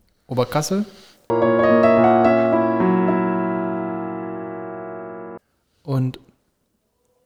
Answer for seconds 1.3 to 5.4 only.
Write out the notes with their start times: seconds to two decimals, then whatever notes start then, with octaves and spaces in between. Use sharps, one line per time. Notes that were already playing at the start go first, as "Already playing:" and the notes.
Already playing: A#2 A#3 E4 C#5 A#5
1.42 A#2 C#5
1.59 C#5
1.63 D#5
1.69 A#3
1.83 E5
1.97 A#2
2.04 F#5
2.24 C#4 E5
2.53 E4
2.80 F#3
3.08 E4